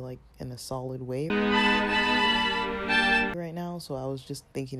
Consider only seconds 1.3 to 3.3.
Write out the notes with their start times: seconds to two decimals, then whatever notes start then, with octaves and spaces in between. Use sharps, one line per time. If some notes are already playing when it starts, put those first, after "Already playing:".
Already playing: G#3 B3 D#4
1.55 A5 B5
1.89 A5 B5
2.22 G3 A#3 D4
2.90 G5 A5